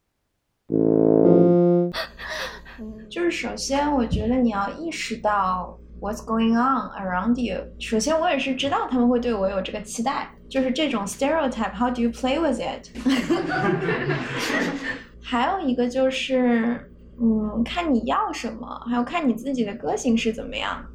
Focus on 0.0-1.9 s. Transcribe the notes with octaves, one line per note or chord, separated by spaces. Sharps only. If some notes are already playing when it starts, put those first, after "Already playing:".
A1
F3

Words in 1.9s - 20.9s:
就是首先，我觉得你要意识到 what's going on around you。首先，我也是知道他们会对我有这个期待，就是这种 stereotype，how do you play with it？还有一个就是。嗯，看你要什么，还有看你自己的个性是怎么样。